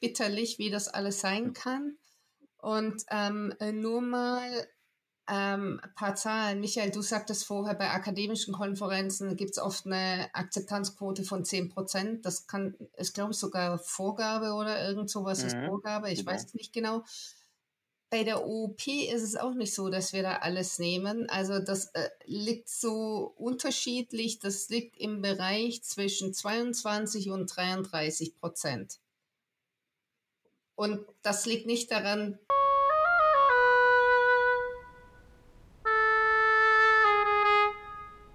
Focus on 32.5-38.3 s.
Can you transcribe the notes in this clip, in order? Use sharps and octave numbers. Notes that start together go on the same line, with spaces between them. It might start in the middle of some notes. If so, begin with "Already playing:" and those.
Already playing: C#5
D#5
F5
D#5
C#5
B4
A4
G#4
G#4
G#4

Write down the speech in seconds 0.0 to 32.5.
bitterlich, wie das alles sein kann. Und ähm, nur mal ähm, ein paar Zahlen. Michael, du sagtest vorher, bei akademischen Konferenzen gibt es oft eine Akzeptanzquote von 10 Prozent. Das kann, ist, glaube ich, sogar Vorgabe oder irgend sowas mhm. ist Vorgabe. Ich genau. weiß es nicht genau. Bei der OOP ist es auch nicht so, dass wir da alles nehmen. Also das äh, liegt so unterschiedlich. Das liegt im Bereich zwischen 22 und 33 Prozent. Und das liegt nicht daran,